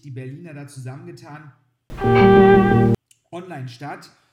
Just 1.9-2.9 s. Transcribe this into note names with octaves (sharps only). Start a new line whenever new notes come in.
A#2 G4
G3
G3
G3
A#2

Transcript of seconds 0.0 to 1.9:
die Berliner da zusammengetan,